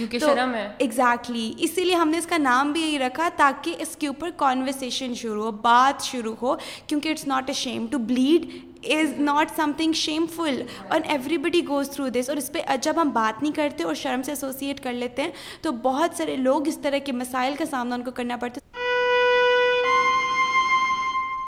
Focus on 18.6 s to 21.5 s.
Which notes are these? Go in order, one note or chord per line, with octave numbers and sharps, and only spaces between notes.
B4
C6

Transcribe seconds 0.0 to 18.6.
شرم ہے ایگزیکٹلی اسی لیے ہم نے اس کا نام بھی یہی رکھا تاکہ اس کے اوپر کانورسیشن شروع ہو بات شروع ہو کیونکہ it's not a shame to bleed is not something shameful اور everybody goes through this اور اس پہ جب ہم بات نہیں کرتے اور شرم سے ایسوسیٹ کر لیتے ہیں تو بہت سارے لوگ اس طرح کے مسائل کا سامنا ان کو کرنا پڑتا ہے